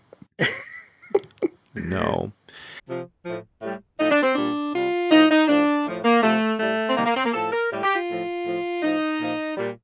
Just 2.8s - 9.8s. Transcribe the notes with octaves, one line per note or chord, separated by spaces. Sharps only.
C3 F3
A2 F3
A2 G3
A2 F3 D#4
D4
C4
A#2 G3 D4
C3 G3 F4
A2 F3 D#4
D#4
A2 F3 D4
A2 F3
A#3
C3 F3 A3
A2 G3 A3
C4
C3 D#3 G3 A#3
A#3
C4
A#3
A2 F3 A4
A#4
A2 G3
G4
F4
A2 F3
A2 F3
A2 F3 D#4
A#2 F3
A#2 G3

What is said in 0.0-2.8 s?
no.